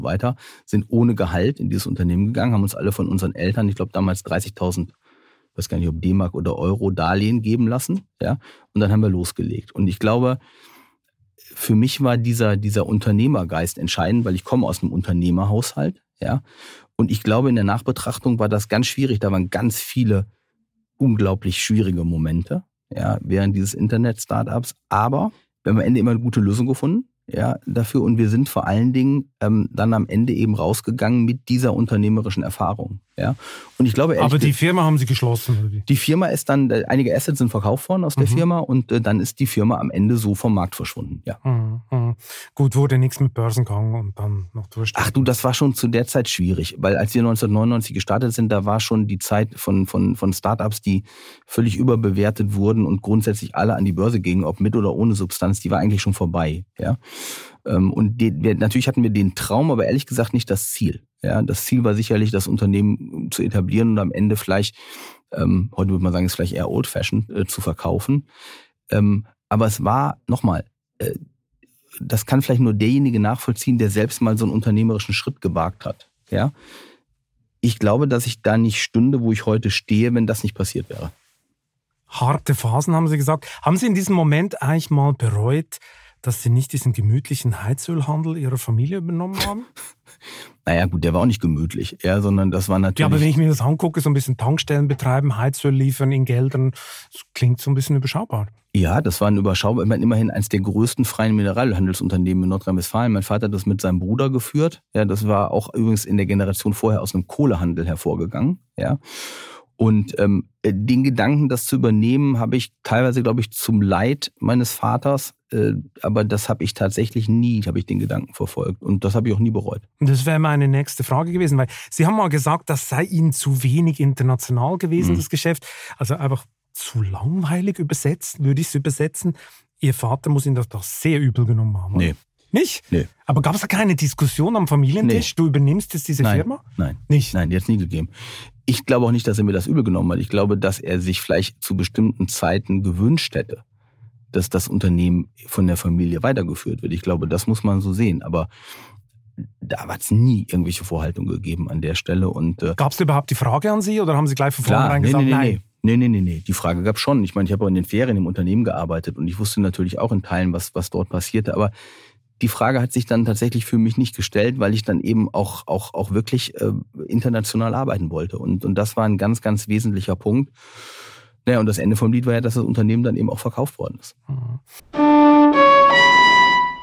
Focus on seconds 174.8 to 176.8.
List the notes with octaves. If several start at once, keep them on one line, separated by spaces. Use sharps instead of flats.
D4
C#5
B5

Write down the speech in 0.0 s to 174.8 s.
weiter, sind ohne Gehalt in dieses Unternehmen gegangen, haben uns alle von unseren Eltern, ich glaube damals 30.000 weiß gar nicht, ob D-Mark oder Euro Darlehen geben lassen, ja, und dann haben wir losgelegt. Und ich glaube, für mich war dieser, dieser Unternehmergeist entscheidend, weil ich komme aus einem Unternehmerhaushalt, ja. Und ich glaube, in der Nachbetrachtung war das ganz schwierig. Da waren ganz viele unglaublich schwierige Momente, ja, während dieses Internet-Startups. Aber wir haben am Ende immer eine gute Lösung gefunden ja, dafür. Und wir sind vor allen Dingen ähm, dann am Ende eben rausgegangen mit dieser unternehmerischen Erfahrung. Ja. Und ich glaube, aber die Firma haben Sie geschlossen. Die Firma ist dann, äh, einige Assets sind verkauft worden aus der mhm. Firma und äh, dann ist die Firma am Ende so vom Markt verschwunden. Ja. Mhm. Mhm. Gut, wurde nichts mit Börsengang und dann noch durch. Ach du, das war schon zu der Zeit schwierig, weil als wir 1999 gestartet sind, da war schon die Zeit von, von, von Startups, die völlig überbewertet wurden und grundsätzlich alle an die Börse gingen, ob mit oder ohne Substanz, die war eigentlich schon vorbei. Ja. Ähm, und wir, natürlich hatten wir den Traum, aber ehrlich gesagt nicht das Ziel. Ja, das Ziel war sicherlich, das Unternehmen zu etablieren und am Ende vielleicht, ähm, heute würde man sagen, ist vielleicht eher old-fashioned, äh, zu verkaufen. Ähm, aber es war, nochmal, äh, das kann vielleicht nur derjenige nachvollziehen, der selbst mal so einen unternehmerischen Schritt gewagt hat. Ja, ich glaube, dass ich da nicht stünde, wo ich heute stehe, wenn das nicht passiert wäre. Harte Phasen, haben Sie gesagt. Haben Sie in diesem Moment eigentlich mal bereut, dass Sie nicht diesen gemütlichen Heizölhandel Ihrer Familie übernommen haben? naja, gut, der war auch nicht gemütlich, ja, sondern das war natürlich. Ja, aber wenn ich mir das angucke, so ein bisschen Tankstellen betreiben, Heizöl liefern in Geldern, das klingt so ein bisschen überschaubar. Ja, das war ein überschaubar, ich meine, immerhin eines der größten freien Mineralhandelsunternehmen in Nordrhein-Westfalen. Mein Vater hat das mit seinem Bruder geführt. Ja, das war auch übrigens in der Generation vorher aus einem Kohlehandel hervorgegangen. Ja. Und ähm, den Gedanken, das zu übernehmen, habe ich teilweise, glaube ich, zum Leid meines Vaters, aber das habe ich tatsächlich nie, habe ich den Gedanken verfolgt und das habe ich auch nie bereut. Das wäre meine nächste Frage gewesen, weil Sie haben mal gesagt, das sei Ihnen zu wenig international gewesen, mhm. das Geschäft. Also einfach zu langweilig übersetzt, würde ich es übersetzen. Ihr Vater muss Ihnen das doch sehr übel genommen haben. Nee. Nicht? Nee. Aber gab es da keine Diskussion am Familientisch? Nee. Du übernimmst jetzt diese Nein. Firma? Nein. Nicht? Nein, die hat es nie gegeben ich glaube auch nicht, dass er mir das übel genommen hat. Ich glaube, dass er sich vielleicht zu bestimmten Zeiten gewünscht hätte, dass das Unternehmen von der Familie weitergeführt wird. Ich glaube, das muss man so sehen. Aber da hat es nie irgendwelche Vorhaltungen gegeben an der Stelle. äh, gab es überhaupt die Frage an Sie oder haben Sie gleich von vornherein nee, gesagt, nee, nee, nein? Nee, nee, nee, nee. Die Frage gab es schon. Ich meine, ich habe auch in den Ferien im Unternehmen gearbeitet und ich wusste natürlich auch in Teilen, was, was dort passierte. Aber die Frage hat sich dann tatsächlich für mich nicht gestellt, weil ich dann eben auch, auch, auch wirklich äh, international arbeiten wollte. Und, und das war ein ganz, ganz wesentlicher Punkt. Naja, und das Ende vom Lied war ja, dass das Unternehmen dann eben auch verkauft worden ist. Mhm.